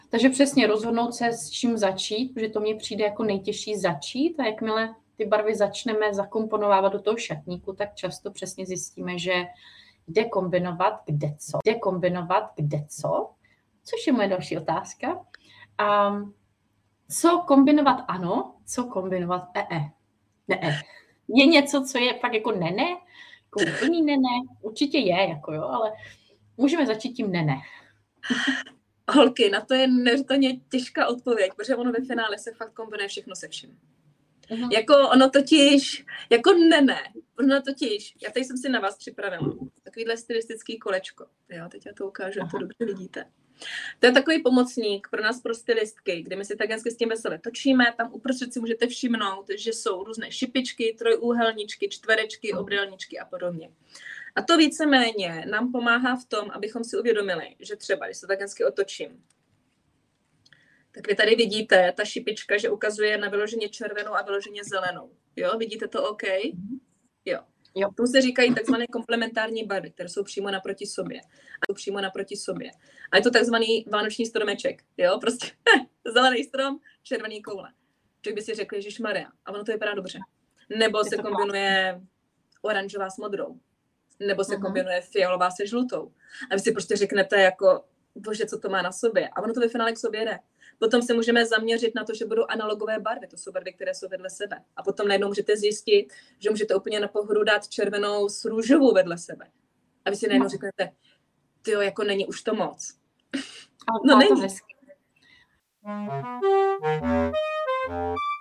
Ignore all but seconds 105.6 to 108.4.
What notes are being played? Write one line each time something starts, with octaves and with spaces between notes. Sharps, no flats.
G#3
C#3
B3
G4
D#3
E2
D#5
C5
F2
D6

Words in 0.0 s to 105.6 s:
Takže přesně rozhodnout se, s čím začít, protože to mně přijde jako nejtěžší začít a jakmile ty barvy začneme zakomponovávat do toho šatníku, tak často přesně zjistíme, že jde kombinovat kde co. Jde kombinovat kde co, což je moje další otázka. A co kombinovat ano, co kombinovat e, e. Ne, e. Je něco, co je pak jako nene, jako úplný nene, určitě je, jako jo, ale můžeme začít tím nene. Holky, na to je neuvěřitelně těžká odpověď, protože ono ve finále se fakt kombinuje všechno se vším. Uh-huh. Jako ono totiž, jako ne, ne, ono totiž, já tady jsem si na vás připravila takovýhle stylistický kolečko. Jo, teď já to ukážu, uh-huh. to dobře vidíte. To je takový pomocník pro nás, pro stylistky, kde my si tak hezky s tím veselé točíme. Tam uprostřed si můžete všimnout, že jsou různé šipičky, trojúhelníčky, čtverečky, obdélníčky a podobně. A to víceméně nám pomáhá v tom, abychom si uvědomili, že třeba, když se tak hezky otočím, tak vy tady vidíte ta šipička, že ukazuje na vyloženě červenou a vyloženě zelenou. Jo, vidíte to OK? Jo. Jo. Tomu se říkají takzvané komplementární barvy, které jsou přímo naproti sobě. A jsou přímo naproti sobě. A je to takzvaný vánoční stromeček. Jo, prostě zelený strom, červený koule. Člověk by si řekl, že Maria. A ono to vypadá dobře. Nebo se kombinuje oranžová s modrou nebo se uh-huh. kombinuje fialová se žlutou. A vy si prostě řeknete jako, bože, co to má na sobě. A ono to ve finále k sobě jde. Potom se můžeme zaměřit na to, že budou analogové barvy, to jsou barvy, které jsou vedle sebe. A potom najednou můžete zjistit, že můžete úplně na pohodu dát červenou s růžovou vedle sebe. A vy si najednou no. řeknete, ty jako není už to moc. no není.